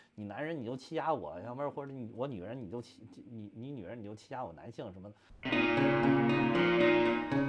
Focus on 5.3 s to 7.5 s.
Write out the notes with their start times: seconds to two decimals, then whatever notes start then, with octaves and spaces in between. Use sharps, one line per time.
5.45 C3
5.52 A#2 D#4
5.77 C#3
6.03 C#3
6.29 D#4
6.55 A#2 F3
6.80 A#2 D#4
7.05 D#4
7.31 C#3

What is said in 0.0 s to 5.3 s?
你男人你就欺压我，要不然或者你我女人你就欺你你女人你就欺压我男性什么的，